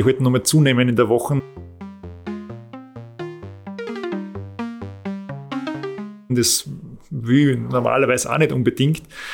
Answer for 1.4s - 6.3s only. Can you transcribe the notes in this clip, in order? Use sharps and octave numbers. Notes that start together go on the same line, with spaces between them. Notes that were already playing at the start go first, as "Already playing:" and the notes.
Already playing: C#3 G4
F2
G3
F2
G#3 F4
A#2
C4
A#2
D#3 F4
G2
G3
A#4
A#3 G#4
G4
F4
G3 D#4
G2
A#3
G2
G3
C#3
C4 C#4
D#4
C#3
G4
G#3